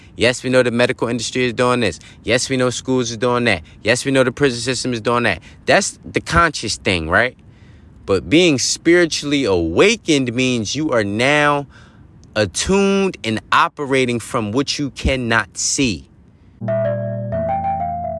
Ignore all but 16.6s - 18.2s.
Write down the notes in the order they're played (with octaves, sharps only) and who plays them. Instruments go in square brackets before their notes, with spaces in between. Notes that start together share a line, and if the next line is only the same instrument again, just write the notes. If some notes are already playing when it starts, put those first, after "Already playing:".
Already playing: [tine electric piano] A#2 G3 A#3
[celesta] E5
D5
[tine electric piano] F2 E3 A3 [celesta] E5
[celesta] G5
G5
F5
E5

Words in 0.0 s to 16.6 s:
Yes, we know the medical industry is doing this. Yes, we know schools is doing that. Yes, we know the prison system is doing that. That's the conscious thing, right? But being spiritually awakened means you are now attuned and operating from what you cannot see